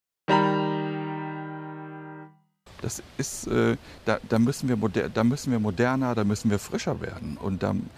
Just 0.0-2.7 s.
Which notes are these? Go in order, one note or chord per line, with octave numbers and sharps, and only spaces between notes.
D#3 G3 A#5 B5